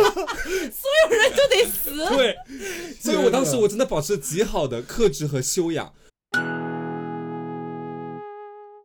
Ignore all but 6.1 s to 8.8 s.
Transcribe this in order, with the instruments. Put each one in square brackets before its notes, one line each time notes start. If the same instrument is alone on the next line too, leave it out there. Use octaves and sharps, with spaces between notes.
[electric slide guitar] B2 E3 [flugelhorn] G#4 [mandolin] F#6